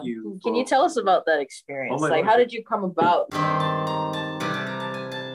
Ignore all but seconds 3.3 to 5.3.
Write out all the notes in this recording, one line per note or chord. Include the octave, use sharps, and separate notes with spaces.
G2 D#3 G#3 C4 D#4 E5
A5
A#5
A5
C3 E3 G3 G#5
A5
A#5
A5
G#5
A5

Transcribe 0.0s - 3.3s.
You Can you tell us about that experience? Oh like, God. how did you come about?